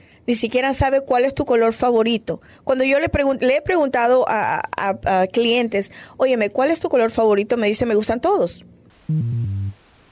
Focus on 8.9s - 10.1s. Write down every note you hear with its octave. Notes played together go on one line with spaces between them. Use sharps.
D#3
A#2
A#2
G2